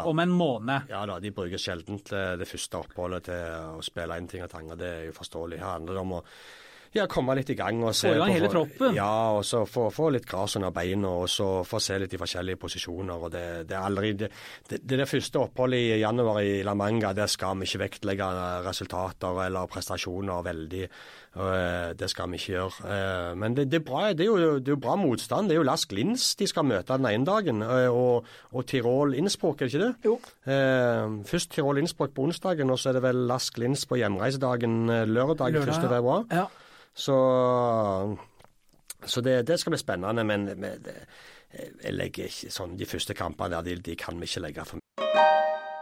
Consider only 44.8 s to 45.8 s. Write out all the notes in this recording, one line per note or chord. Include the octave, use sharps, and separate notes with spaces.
C#5 D#5
D#5 G5 A#5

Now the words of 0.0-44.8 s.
om en måned. Ja da, de bruker sjelden det første oppholdet til å spille inn ting og tanger. Det er jo forståelig. Her handler det om å ja, komme litt i gang. og se Få i gang hele troppen? Ja, og så få, få litt gress under beina og så få se litt i forskjellige posisjoner. og Det, det er aldri, det, det, det første oppholdet i januar i La Manga, der skal vi ikke vektlegge resultater eller prestasjoner veldig. Eh, det skal vi ikke gjøre. Eh, men det, er bra, det, er jo, det er jo bra motstand. Det er jo Lask Lins de skal møte den ene dagen, eh, og, og Tirol Innsbruck, er det ikke det? Jo. Først Tirol Innsbruck på onsdagen, og så er det vel Lask Lins på hjemreisedagen lørdag, lørdag 1. februar. Ja. Så, så det, det, skal bli spennende. Men det, jeg legger ikke sånn, de første kampene der, de, de, kan vi ikke legge for